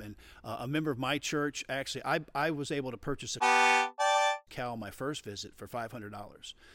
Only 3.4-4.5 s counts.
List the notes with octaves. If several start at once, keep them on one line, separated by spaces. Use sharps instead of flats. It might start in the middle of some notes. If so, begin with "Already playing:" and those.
B3 G4 A5
D5 G5 A5